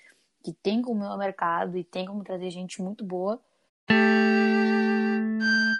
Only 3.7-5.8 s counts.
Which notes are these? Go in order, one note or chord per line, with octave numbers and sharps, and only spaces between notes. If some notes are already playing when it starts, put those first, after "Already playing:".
A3 G4
G6